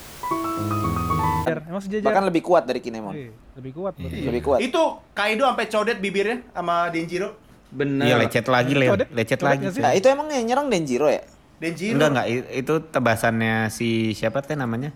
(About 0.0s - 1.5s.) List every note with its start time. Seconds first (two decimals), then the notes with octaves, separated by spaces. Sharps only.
0.23 B5
0.31 E4 C#6
0.44 E6
0.57 G#2
0.71 D#6
0.83 E2 C#6
0.96 D#6
1.10 D#3 C#6
1.19 A5
1.23 B5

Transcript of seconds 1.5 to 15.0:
bahkan sejajar? bahkan lebih kuat dari Kinemon Iya, lebih kuat. berarti. lebih kuat Itu Kaido sampai codet bibirnya sama Denjiro. Benar. Iya lecet lagi, Le. Codet- lecet codet lagi. nah itu emang yang nyerang Denjiro ya Denjiro. Enggak enggak itu tebasannya si siapa teh namanya?